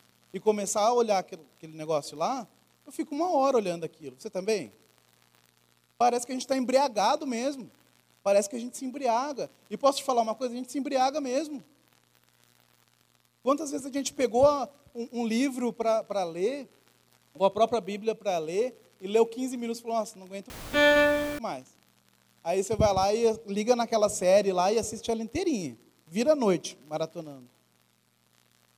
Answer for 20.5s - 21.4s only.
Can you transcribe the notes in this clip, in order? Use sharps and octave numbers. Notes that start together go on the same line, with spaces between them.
D4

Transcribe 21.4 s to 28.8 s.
mais. Aí você vai lá e liga naquela série lá e assiste ela inteirinha. Vira a noite, maratonando.